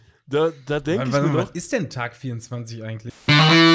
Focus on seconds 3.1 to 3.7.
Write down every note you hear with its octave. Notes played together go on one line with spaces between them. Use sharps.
D3
D#3
E3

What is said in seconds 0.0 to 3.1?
da, da denke ich mir doch, was ist denn Tag 24 eigentlich?